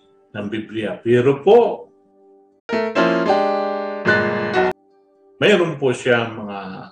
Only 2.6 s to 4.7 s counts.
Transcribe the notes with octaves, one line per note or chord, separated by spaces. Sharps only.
A3 A#4
F3 A#3 C#4 E4 C5
G#3 D4 G4
G1 A#2 G#3 F#6 A6
E1 B1 F#4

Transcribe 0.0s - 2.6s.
ng Biblia. Pero po,